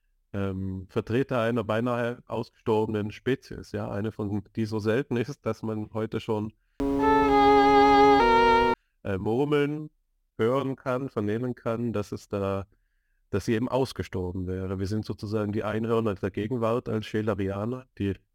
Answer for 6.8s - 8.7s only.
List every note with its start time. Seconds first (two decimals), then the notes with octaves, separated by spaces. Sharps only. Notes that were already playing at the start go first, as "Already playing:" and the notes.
Already playing: C#3
7.01 A4
7.31 G#4
8.19 B2 A#4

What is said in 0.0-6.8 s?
ähm, Vertreter einer beinahe ausgestorbenen Spezies, ja, eine von die so selten ist, dass man heute schon